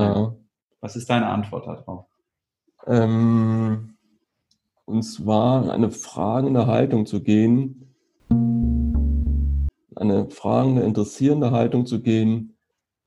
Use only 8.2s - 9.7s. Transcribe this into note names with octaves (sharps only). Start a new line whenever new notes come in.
B2 A#3
C#2
C#2
C#2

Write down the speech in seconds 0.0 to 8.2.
Ja. Was ist deine Antwort darauf? Ähm, und zwar eine fragende Haltung zu gehen,